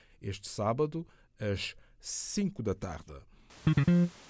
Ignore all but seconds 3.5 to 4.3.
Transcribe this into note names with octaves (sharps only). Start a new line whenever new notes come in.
D#3
C#3
F3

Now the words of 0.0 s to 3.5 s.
este sábado, às 5 da tarde.